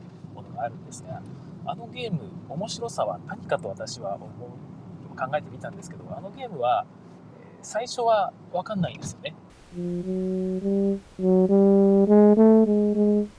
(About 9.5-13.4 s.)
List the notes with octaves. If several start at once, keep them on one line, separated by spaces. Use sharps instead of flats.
F3
F#3
G3
F#3
G3
G#3
A3
G#3
G#3